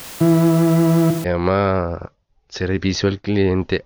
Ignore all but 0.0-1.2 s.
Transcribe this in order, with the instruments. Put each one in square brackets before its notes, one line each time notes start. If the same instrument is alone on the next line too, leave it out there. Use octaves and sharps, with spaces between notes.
[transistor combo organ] E3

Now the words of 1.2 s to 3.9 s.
llama Servicio al Cliente